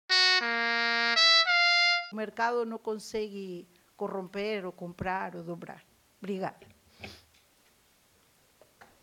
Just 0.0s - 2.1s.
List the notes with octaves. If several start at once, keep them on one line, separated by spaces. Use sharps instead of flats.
F#4
A#3
E5
F5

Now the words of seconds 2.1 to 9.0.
mercado não consegue corromper ou comprar ou dobrar. Obrigada.